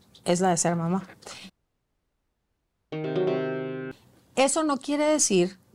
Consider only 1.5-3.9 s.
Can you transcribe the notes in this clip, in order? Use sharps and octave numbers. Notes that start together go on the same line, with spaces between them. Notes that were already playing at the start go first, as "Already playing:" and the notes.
D#3
C3
F#3
C3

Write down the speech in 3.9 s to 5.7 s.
Eso no quiere decir